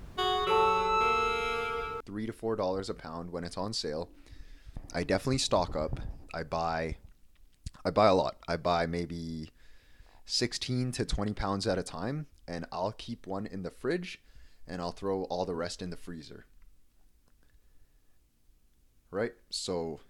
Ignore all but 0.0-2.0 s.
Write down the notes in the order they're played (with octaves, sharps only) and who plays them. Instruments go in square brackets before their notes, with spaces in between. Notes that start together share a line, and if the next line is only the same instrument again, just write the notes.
[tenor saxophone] F#4 [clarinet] G#4
[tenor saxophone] F#3 [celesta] G4 A4 A5 [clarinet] E6
[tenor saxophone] A#3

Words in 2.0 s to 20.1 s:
three to four dollars a pound when it's on sale. I definitely stock up. I buy, I buy a lot. I buy maybe sixteen to twenty pounds at a time, and I'll keep one in the fridge, and I'll throw all the rest in the freezer. Right. So